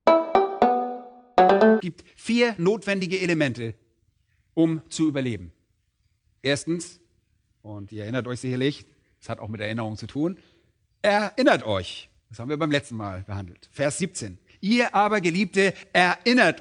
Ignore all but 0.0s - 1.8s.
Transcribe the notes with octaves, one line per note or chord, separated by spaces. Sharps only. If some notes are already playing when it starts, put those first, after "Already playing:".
E4
G4
B3
F#3
G3
A3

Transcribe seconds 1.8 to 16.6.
gibt vier notwendige Elemente, um zu überleben. Erstens, und ihr erinnert euch sicherlich, das hat auch mit Erinnerung zu tun, erinnert euch. Das haben wir beim letzten Mal behandelt. Vers 17. Ihr aber, Geliebte, erinnert